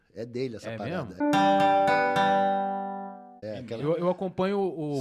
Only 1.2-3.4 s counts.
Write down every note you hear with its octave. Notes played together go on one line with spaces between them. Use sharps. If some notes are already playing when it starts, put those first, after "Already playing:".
Already playing: D4
G3
G3
B3
G3